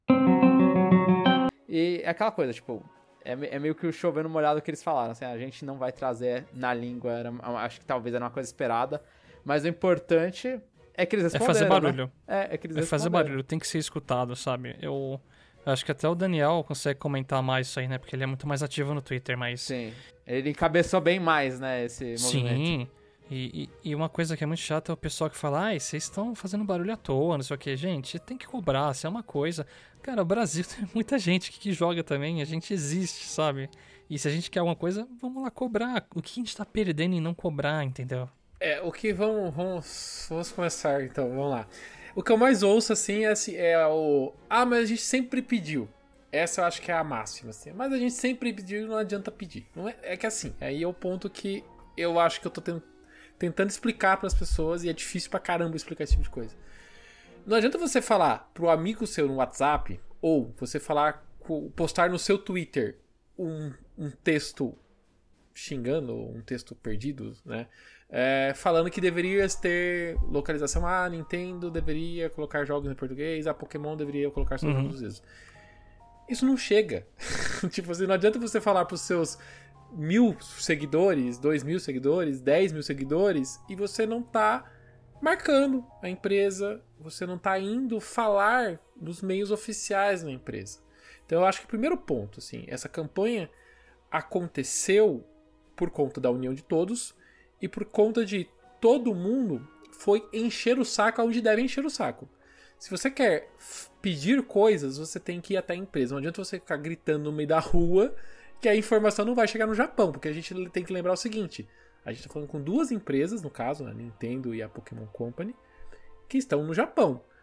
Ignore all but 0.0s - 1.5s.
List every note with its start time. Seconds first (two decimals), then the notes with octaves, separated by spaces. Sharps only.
0.10 C4
0.27 F#3
0.43 C4
0.59 F#3
0.76 F#3
0.92 F#3
1.09 F#3
1.26 C4 G5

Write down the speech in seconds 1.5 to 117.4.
E é aquela coisa, tipo, é, é, meio que o chovendo molhado que eles falaram, assim, a gente não vai trazer na língua, era, acho que talvez era uma coisa esperada, mas o importante é que eles responderam, É fazer né? barulho. Né? É, é que eles É fazer barulho, tem que ser escutado, sabe? Eu acho que até o Daniel consegue comentar mais isso aí, né? Porque ele é muito mais ativo no Twitter, mas... Sim, ele encabeçou bem mais, né, esse movimento. Sim, e, e, e, uma coisa que é muito chata é o pessoal que fala, ai, vocês estão fazendo barulho à toa, não sei o que. Gente, tem que cobrar, se é uma coisa. Cara, o Brasil tem muita gente que, que, joga também, a gente existe, sabe? E se a gente quer alguma coisa, vamos lá cobrar. O que a gente tá perdendo em não cobrar, entendeu? É, o que vamos, vamos, vamos começar então, vamos lá. O que eu mais ouço assim é, é o. Ah, mas a gente sempre pediu. Essa eu acho que é a máxima, assim. Mas a gente sempre pediu e não adianta pedir. Não é, é que assim, aí é o ponto que eu acho que eu tô tendo tentando explicar para as pessoas e é difícil pra caramba explicar esse tipo de coisa. Não adianta você falar pro amigo seu no WhatsApp ou você falar postar no seu Twitter um, um texto xingando, um texto perdido, né? É, falando que deveria ter localização. Ah, Nintendo deveria colocar jogos em português, a Pokémon deveria colocar seus uhum. jogos Isso não chega. tipo assim, não adianta você falar pros seus mil seguidores, dois mil seguidores, dez mil seguidores e você não tá marcando a empresa, você não tá indo falar nos meios oficiais da empresa. Então eu acho que o primeiro ponto, assim, essa campanha aconteceu por conta da união de todos e por conta de todo mundo foi encher o saco onde deve encher o saco. Se você quer pedir coisas, você tem que ir até a empresa. Não adianta você ficar gritando no meio da rua que a informação não vai chegar no Japão, porque a gente tem que lembrar o seguinte: a gente está falando com duas empresas, no caso, a Nintendo e a Pokémon Company, que estão no Japão.